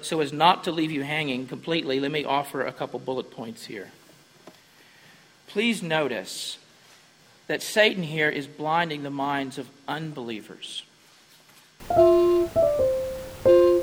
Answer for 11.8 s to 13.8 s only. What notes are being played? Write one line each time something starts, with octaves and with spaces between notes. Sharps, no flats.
F5
F4 E5
E5
D5
C5
F4 C5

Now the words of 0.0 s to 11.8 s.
so as not to leave you hanging completely, let me offer a couple bullet points here. Please notice that Satan here is blinding the minds of unbelievers.